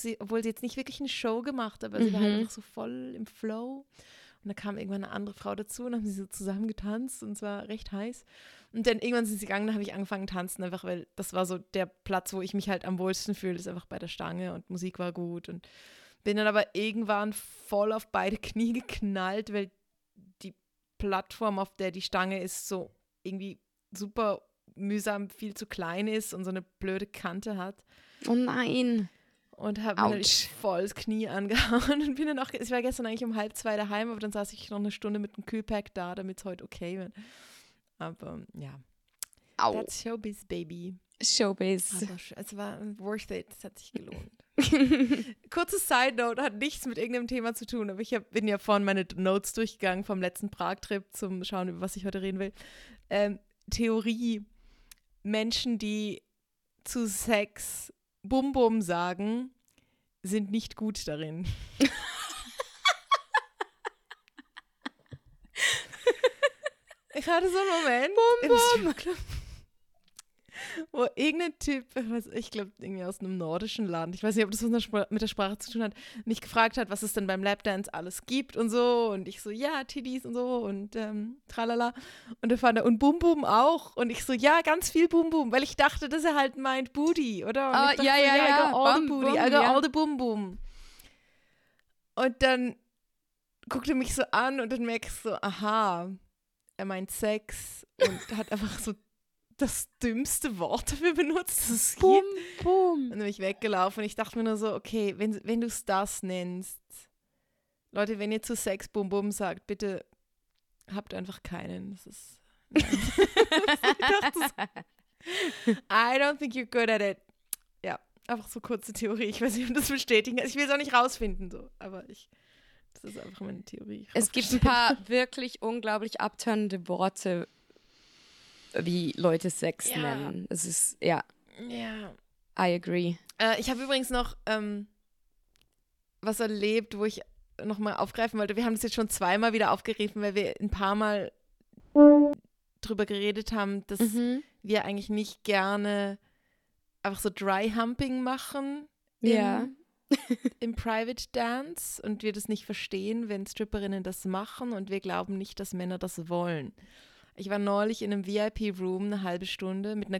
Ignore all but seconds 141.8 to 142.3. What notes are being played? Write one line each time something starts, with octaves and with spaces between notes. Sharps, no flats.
D4